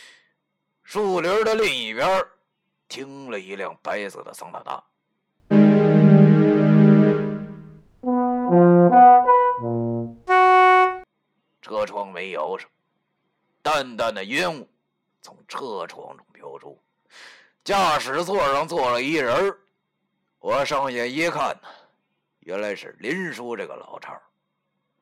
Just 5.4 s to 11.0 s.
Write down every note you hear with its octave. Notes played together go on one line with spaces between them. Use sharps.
D#3 G3 G#3
B3
F3
B3
B4
A#2
F#4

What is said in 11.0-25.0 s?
车窗没摇上，淡淡的烟雾从车窗中飘出。驾驶座上坐了一人我上眼一看呢，原来是林叔这个老叉